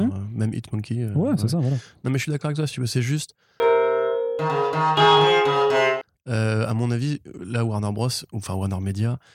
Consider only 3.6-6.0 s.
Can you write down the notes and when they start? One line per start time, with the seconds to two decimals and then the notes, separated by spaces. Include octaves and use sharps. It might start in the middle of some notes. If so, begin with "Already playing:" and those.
Already playing: C3 A#4
4.39 D#3
4.50 C#3
4.73 D#3
4.97 D#3 G#4
5.17 D#3
5.21 F3
5.45 C#3
5.70 C3